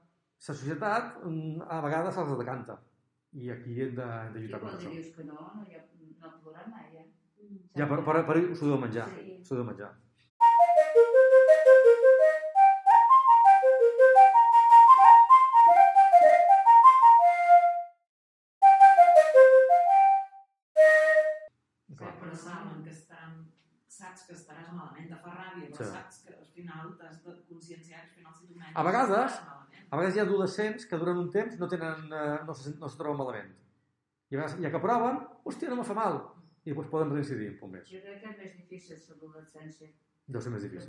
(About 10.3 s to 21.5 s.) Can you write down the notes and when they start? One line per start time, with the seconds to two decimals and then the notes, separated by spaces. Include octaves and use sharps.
10.41 A#5
10.59 F5
10.76 D#5
10.95 A#4
11.13 C5
11.31 C5
11.48 D#5
11.65 C5
11.84 A#4
12.02 C5
12.20 D#5
12.55 G5
12.86 G5
12.91 A#5
13.09 C6
13.27 A#5
13.45 G5
13.63 C5
13.80 A#4
13.98 C5
14.16 G5
14.34 A#5
14.52 A#5
14.70 A#5
14.88 C6
14.98 G5
15.05 A#5
15.30 C6
15.53 A#5
15.68 F5
15.76 G5
15.95 G5
16.12 F5
16.22 D#5
16.29 F5
16.49 G5
16.66 A#5
16.84 C6
17.02 A#5
17.20 F5
18.62 G5
18.80 G5
18.97 F5
19.15 D#5
19.34 C5
19.51 C5
19.69 F5
19.87 G5
20.77 D#5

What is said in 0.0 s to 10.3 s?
la societat mm, a vegades se'ls decanta. I aquí hem de, hem de I lluitar quan contra això. dius que no, no, hi ha, no podrà mai, eh? Ja, però, però, però s'ho deu menjar. Sí. S'ho deu menjar.